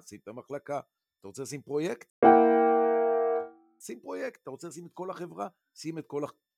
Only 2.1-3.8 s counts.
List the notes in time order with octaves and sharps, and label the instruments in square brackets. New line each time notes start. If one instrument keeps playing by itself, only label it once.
[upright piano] A#3 E4 F#5 G5